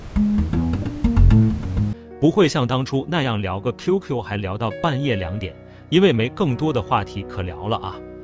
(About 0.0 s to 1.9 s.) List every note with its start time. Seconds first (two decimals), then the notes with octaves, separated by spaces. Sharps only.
0.16 G#3
0.38 D#2
0.53 E2
0.73 G2
0.85 D4
1.04 A#3
1.16 F1
1.30 A2
1.50 D#2
1.63 F#2
1.77 G#2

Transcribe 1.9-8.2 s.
不会像当初那样聊个 QQ 还聊到半夜两点，因为没更多的话题可聊了啊。